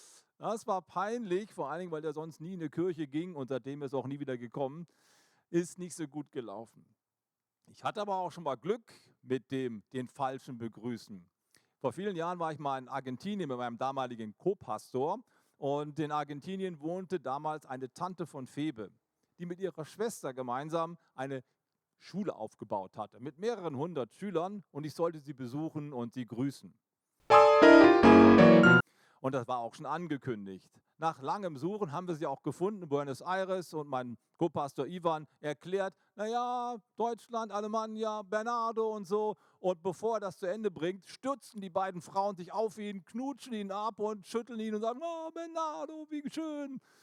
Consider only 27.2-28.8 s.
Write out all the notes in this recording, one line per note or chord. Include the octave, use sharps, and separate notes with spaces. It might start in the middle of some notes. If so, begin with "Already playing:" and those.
A4 D5 G#5 C6 D#6 E6
D4 E4 A#4 D#5
F4 G4
G1 A#3 C#4 E4 G#4 G#5
E3 F#3 A#3 C#5 D5
B2 F3 F6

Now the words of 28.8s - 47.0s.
Und das war auch schon angekündigt. Nach langem Suchen haben wir sie auch gefunden in Buenos Aires und mein Co-Pastor Ivan erklärt, naja, Deutschland, Alemannia, Bernardo und so. Und bevor er das zu Ende bringt, stürzen die beiden Frauen sich auf ihn, knutschen ihn ab und schütteln ihn und sagen, oh, Bernardo, wie schön.